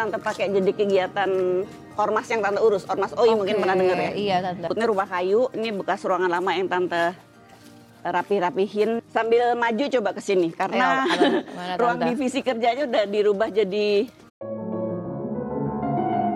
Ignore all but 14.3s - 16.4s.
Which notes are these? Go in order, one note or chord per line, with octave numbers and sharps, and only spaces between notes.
A2 C#5
F#3 A3
A2 C#5
F3 G#3
C#2
B2 G#3
D2 B4
C#3 G#3 A4
D2
C#3 G#3 F5
A2 F#5
F#5
G#3 F5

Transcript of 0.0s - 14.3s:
tante pakai jadi kegiatan ormas yang tante urus, ormas OI mungkin Oke, pernah dengar ya. Iya, tante. Ini rumah kayu, ini bekas ruangan lama yang tante rapi-rapihin sambil maju coba ke sini karena mana, ruang Tante? divisi kerjanya udah dirubah jadi